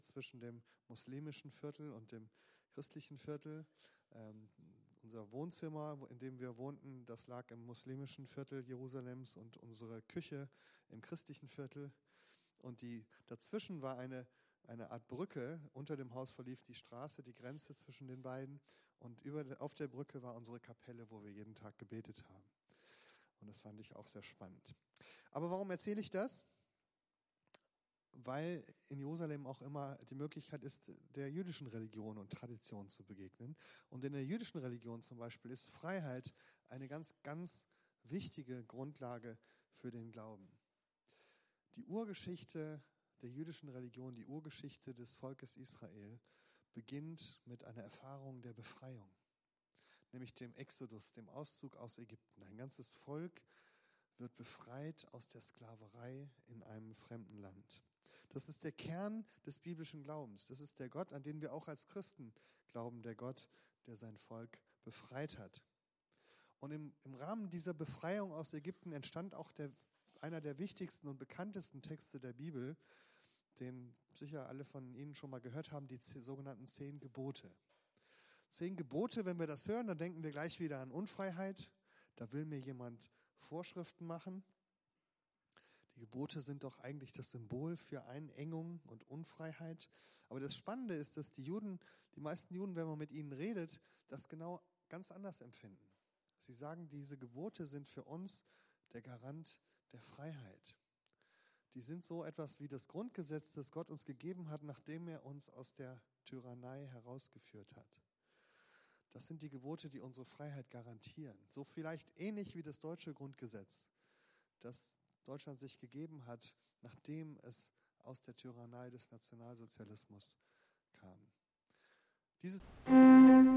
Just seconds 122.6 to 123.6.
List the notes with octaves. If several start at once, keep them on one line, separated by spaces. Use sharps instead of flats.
C4